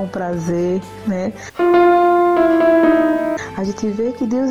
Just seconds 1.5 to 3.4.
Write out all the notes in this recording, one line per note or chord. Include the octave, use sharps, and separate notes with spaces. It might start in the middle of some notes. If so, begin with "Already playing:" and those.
F4
F4
E4
E4
D#4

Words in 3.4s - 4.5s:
A gente vê que Deus